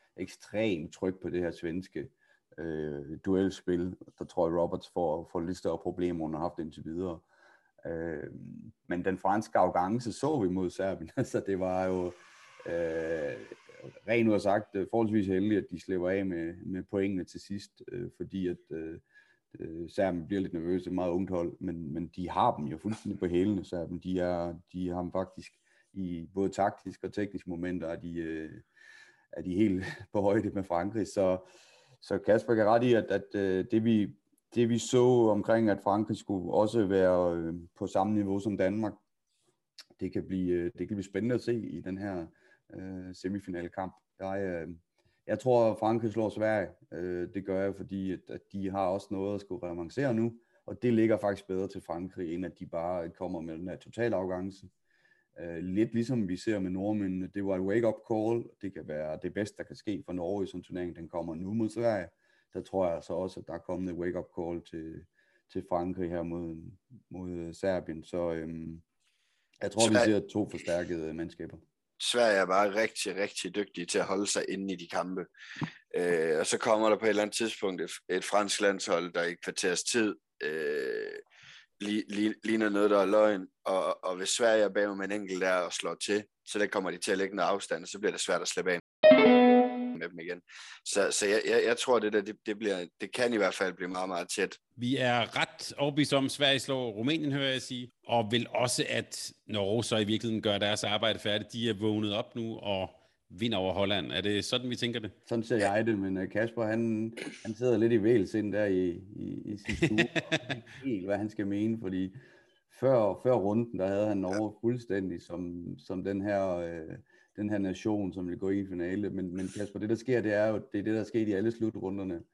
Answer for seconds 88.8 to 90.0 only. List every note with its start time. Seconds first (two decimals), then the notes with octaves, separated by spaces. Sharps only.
89.04 D#5
89.11 C4
89.18 A4
89.25 B3